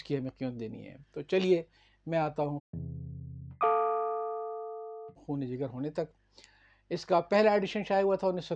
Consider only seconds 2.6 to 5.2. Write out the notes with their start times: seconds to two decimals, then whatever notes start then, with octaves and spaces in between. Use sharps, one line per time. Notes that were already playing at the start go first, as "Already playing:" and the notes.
2.73 E2 C3
3.61 A4 F5 D6 D#6